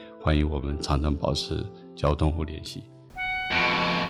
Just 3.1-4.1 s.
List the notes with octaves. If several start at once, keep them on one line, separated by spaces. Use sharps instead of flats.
F#5
F2 B2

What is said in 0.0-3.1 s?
欢迎我们常常保持交通或联系。